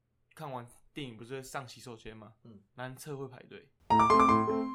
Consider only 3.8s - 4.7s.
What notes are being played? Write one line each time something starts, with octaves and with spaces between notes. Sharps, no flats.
A2 A#5
D6
A3 C4 C6
D6
A2 C6
A3 C4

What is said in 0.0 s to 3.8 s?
看完电影，不是上洗手间吗，嗯，男厕会排队，